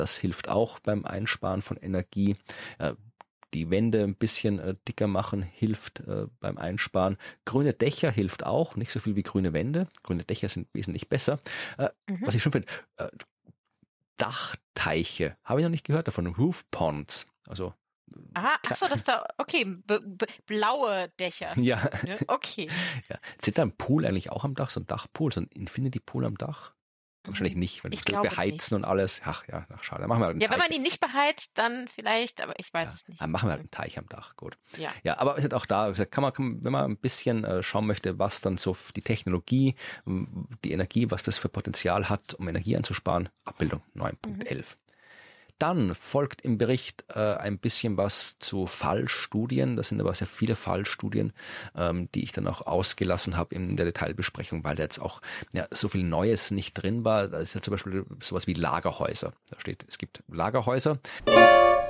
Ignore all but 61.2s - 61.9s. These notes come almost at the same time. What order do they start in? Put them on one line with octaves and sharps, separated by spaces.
D5 C#5 F4